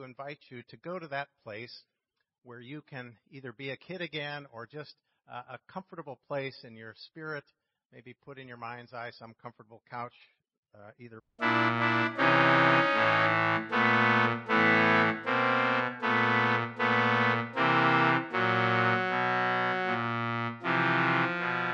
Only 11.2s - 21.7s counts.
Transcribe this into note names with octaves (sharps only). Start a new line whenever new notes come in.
A#2 D4 E4
D4 E4
C3 E3 C#4 D#4
A2 E3
A#2 A3 B3
A2 E3 A3 B3
B2 A#3 C4
A#2 A3 B3
A#2 A3 B3
C3 E3 A#3 C4
A#2 F#3
B2
A#2
C3 E3 F3
B2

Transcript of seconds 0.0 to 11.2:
invite you to go to that place where you can either be a kid again or just a comfortable place in your spirit, maybe put in your mind's eye some comfortable couch, uh, either